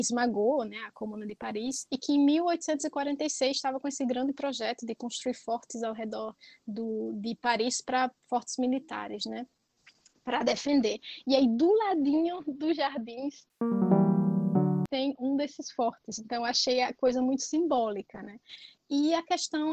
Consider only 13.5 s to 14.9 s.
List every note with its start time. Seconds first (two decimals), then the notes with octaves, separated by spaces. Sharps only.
13.61 A#3
13.72 G3
13.82 F#3
13.91 E3 G3
14.55 D3 F#3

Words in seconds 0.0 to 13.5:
esmagou né, a Comuna de Paris, e que em 1846 estava com esse grande projeto de construir fortes ao redor do, de Paris para fortes militares, né? para defender. E aí, do ladinho dos jardins,